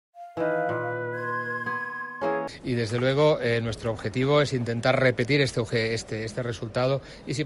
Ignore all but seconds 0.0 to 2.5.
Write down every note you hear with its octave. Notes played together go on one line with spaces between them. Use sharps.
F5
D#3 E3 B4
A#2
C6 G#6
B3
E3 A#3 C#4 G#4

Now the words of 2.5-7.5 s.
y desde luego eh, nuestro objetivo es intentar repetir este, este, este resultado y si